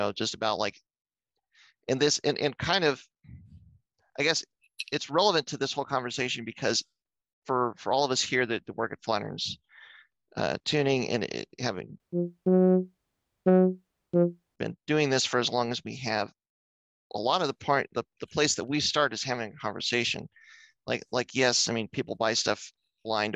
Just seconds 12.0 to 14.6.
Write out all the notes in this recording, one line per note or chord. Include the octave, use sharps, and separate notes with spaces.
F3
F#3
F#3
F3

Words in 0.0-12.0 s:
know, just about like in this and and kind of, I guess it's relevant to this whole conversation because for for all of us here that, that work at Flatirons uh, tuning and it, having